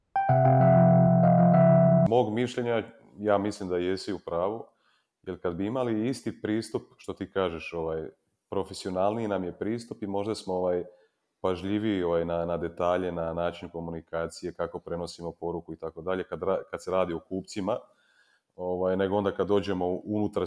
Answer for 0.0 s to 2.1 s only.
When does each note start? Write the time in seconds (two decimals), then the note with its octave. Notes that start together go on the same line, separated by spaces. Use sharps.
0.16 G5
0.29 C3 E5 F#5
0.45 C3 F5 G5
0.60 F3 E5 F#5
0.76 F3
0.92 C3
1.07 C3
1.23 F3 D#5 F5
1.38 F3 D#5 F5
1.54 C#3 E5 F#5
1.70 C#3
1.85 F#3